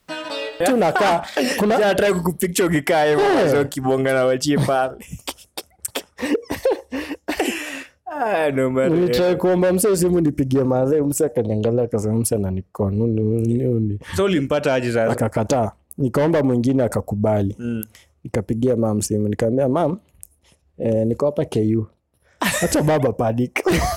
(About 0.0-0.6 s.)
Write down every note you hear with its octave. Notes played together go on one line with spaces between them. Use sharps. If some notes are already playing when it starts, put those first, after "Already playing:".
B3 D#4
D#4
A3 C#4